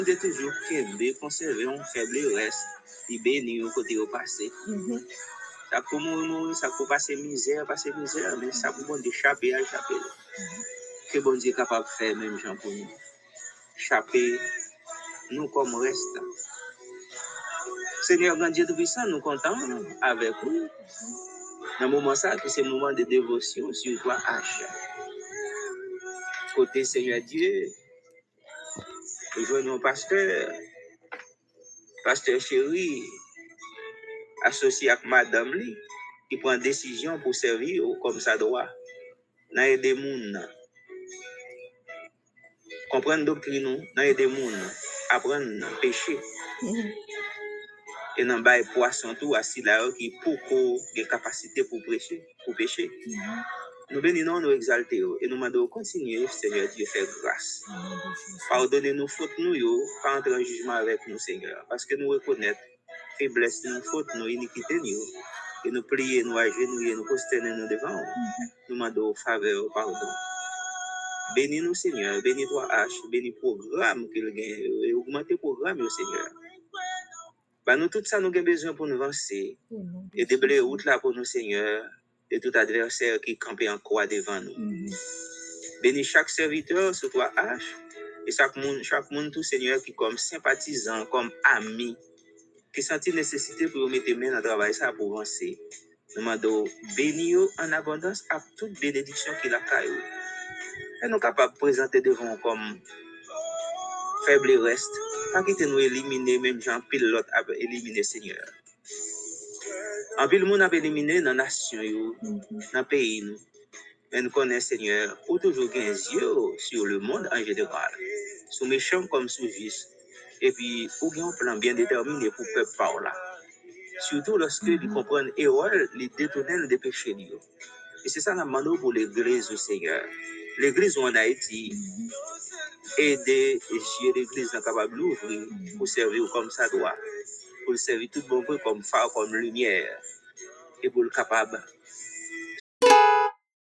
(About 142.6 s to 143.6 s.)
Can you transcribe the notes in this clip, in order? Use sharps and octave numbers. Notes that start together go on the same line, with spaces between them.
G#4 A4 B4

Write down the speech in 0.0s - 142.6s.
est toujours qu'aimer, conserver, on faible reste, il bénit au côté au passé. Ça comme ça peut passer misère, passer misère, mais ça peut bon d'échapper à échapper. Que bon Dieu est capable de gens pour nous. Échapper, nous comme reste. Seigneur grand Dieu Tout-Puissant, nous comptons avec vous. Dans moment ça, c'est le moment de dévotion sur toi, H. Côté Seigneur Dieu, venons pasteur, pasteur chéri, associé avec madame Li, qui prend décision pour servir comme ça doit. Dans aider gens. Comprendre doctrine, dans aider gens. Apprendre à pécher. Et dans le poisson tout assis là qui pour des capacités pour prêcher, pour pécher. Nous bénissons, nous exaltons et nous demandons continuer, Seigneur Dieu, faire grâce. Pardonnez-nous fautes nous, pas entrer en jugement avec nous, Seigneur, parce que nous reconnaissons faiblesse, nous fautes, nous iniquité nous. Et nous prions, nous agenouillons, nous prosternons nous devant. Nous demandons faveur, pardon. Bénis-nous, Seigneur. Bénis-toi, H. Bénis le programme qu'il gagne. Et augmente le programme, Seigneur. Bah, nous, tout ça, nous avons besoin pour nous avancer. Et déblayer route là pour nous, Seigneur. Et tout adversaire qui campait en croix devant nous. Bénis chaque serviteur, sur toi, H. Et chaque monde, chaque monde, tout Seigneur, qui comme sympathisant, comme ami, qui sentit nécessité pour mettre main dans le travail ça pour avancer. Nous demandons béni en abondance à toute bénédiction qu'il a caillou. Et nous capables de présenter devant comme faible reste. Pas quitter nous éliminer, même Jean pile l'autre a éliminé Seigneur. En pile monde a éliminé dans la nation, dans le pays nous. Mais nous connaissons Seigneur, ou toujours un yeux sur le monde en général. Sous méchant comme sous juste. Et puis, ou un plan bien déterminé pour peuple par là. Surtout lorsque ils comprennent et les détournent des péchés. Et c'est ça la demandons pour l'église au Seigneur. L'église en Haïti, aider et l'église capable d'ouvrir pour servir comme ça doit. Pour servir tout bon peu comme phare, comme lumière. Et pour le capable de